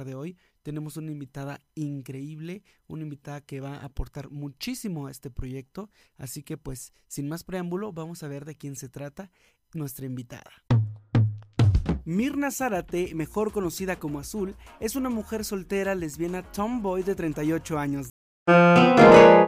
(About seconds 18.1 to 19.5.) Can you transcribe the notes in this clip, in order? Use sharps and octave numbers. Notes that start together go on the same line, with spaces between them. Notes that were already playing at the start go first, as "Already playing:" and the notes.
F3
B3 C4
F3 G#3 A#3 F4
G#4 B4 C#5 D5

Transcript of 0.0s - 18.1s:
de hoy. Tenemos una invitada increíble, una invitada que va a aportar muchísimo a este proyecto. Así que, pues, sin más preámbulo, vamos a ver de quién se trata nuestra invitada. Mirna Zárate, mejor conocida como Azul, es una mujer soltera lesbiana tomboy de 38 años